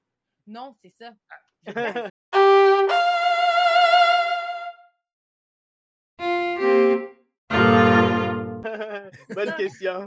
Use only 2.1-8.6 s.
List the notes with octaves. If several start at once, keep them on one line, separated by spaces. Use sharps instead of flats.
G4
F5
F4
A#3 C4 G4
G2 A#2 D3 F3 F4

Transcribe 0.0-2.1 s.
Non, c'est ça. Ah.